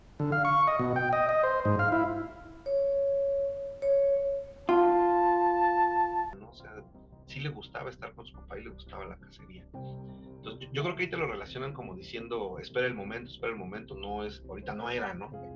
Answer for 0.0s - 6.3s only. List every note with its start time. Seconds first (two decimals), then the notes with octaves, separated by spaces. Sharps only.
0.20 D3
0.32 F5
0.45 C#6
0.67 D#5
0.79 B2
0.96 G5
1.13 D#5
1.29 D#5
1.43 C5
1.65 G#2
1.79 F5
1.92 E4
2.66 C#5
3.82 C#5
4.69 F4 A5